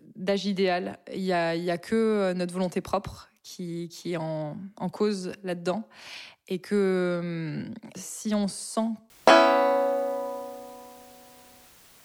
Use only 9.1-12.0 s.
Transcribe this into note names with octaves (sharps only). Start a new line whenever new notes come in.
B3 C#4 E4